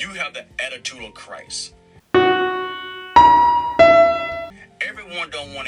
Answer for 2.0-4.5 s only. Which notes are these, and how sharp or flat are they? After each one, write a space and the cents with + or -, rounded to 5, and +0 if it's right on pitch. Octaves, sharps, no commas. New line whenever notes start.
F#4 +0
A#5 +45
E5 +30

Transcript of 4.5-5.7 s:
Everyone don't want